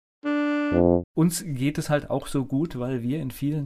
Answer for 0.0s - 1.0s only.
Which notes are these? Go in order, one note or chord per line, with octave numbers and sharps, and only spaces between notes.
D4
F2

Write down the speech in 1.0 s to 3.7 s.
uns geht es halt auch so gut, weil wir in vielen